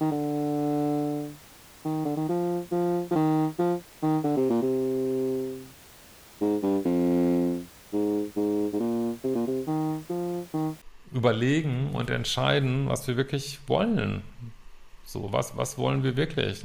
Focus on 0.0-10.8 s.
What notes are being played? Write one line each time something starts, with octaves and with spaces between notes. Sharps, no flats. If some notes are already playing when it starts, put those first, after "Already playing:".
D#3
D3
D#3
D3
D#3
F3
F3
F3
D#3
F3
D#3
D3
C3
A#2
C3
G#2
G2
F2
G#2
G#2
G#2
A#2
C3
A#2
C3
D#3
F3
D#3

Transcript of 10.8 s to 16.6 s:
überlegen und entscheiden, was wir wirklich wollen. So, was, was wollen wir wirklich?